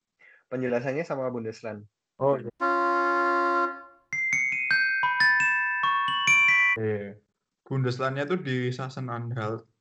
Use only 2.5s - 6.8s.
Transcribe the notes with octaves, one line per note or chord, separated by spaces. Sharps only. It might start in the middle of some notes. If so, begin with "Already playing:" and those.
C#4 F4
C7
C#7
D#7
G6
B5
A6
E7
C#6
F#7
D7
B6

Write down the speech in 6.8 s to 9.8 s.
iya. Bundeslandnya tuh di Sachsen-Anhalt